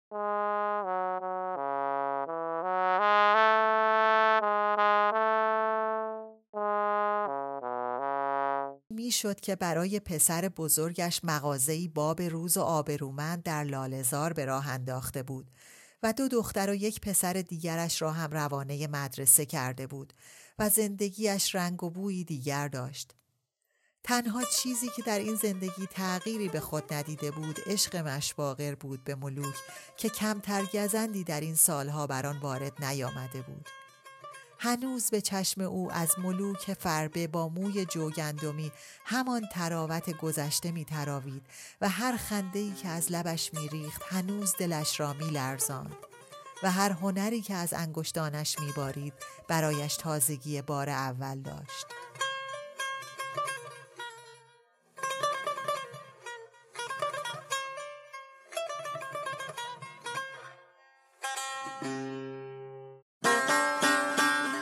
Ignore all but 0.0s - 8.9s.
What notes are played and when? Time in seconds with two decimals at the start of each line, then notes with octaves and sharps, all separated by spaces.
0.13 G#3
0.85 F#3
1.21 F#3
1.56 C#3
2.27 E3
2.62 F#3
2.99 G#3
3.34 A3
4.41 G#3
4.77 G#3
5.12 A3
6.56 G#3
7.27 C#3
7.62 B2
7.99 C#3